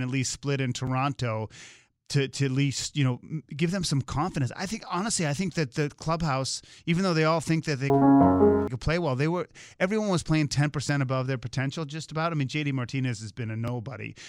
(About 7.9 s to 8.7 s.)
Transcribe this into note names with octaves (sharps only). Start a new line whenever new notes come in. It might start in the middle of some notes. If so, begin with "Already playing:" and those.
Already playing: C#3
C#4
F#2
G#3